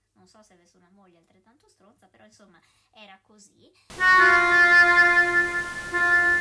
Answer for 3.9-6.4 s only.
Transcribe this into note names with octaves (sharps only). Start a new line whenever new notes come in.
F#4
F4
F4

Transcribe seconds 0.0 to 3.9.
Non so se avesse una moglie altrettanto stronza, però insomma era così.